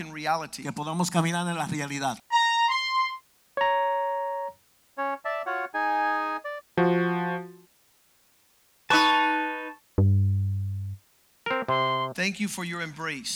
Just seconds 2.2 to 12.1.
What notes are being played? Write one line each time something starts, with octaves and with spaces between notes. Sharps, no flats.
A#5
C6
C#5 A#5
C#4 C#5
D5 E5 A5
F4 F#4 C#5 F#5
D#4 G#4 G#5
D5
F3 F#4
D#4 B4 A5 C#6
G2
C4 A#4
C3 C6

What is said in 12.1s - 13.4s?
Thank you for your embrace.